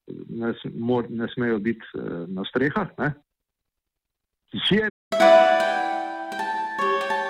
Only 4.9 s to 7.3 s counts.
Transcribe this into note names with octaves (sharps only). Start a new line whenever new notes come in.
E5
E4 B4 D5 F#5
G5
G5
A5
G4 C#5
G5
A5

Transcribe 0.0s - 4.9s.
ne, ne smejo biti eh, na strehah, ne? Je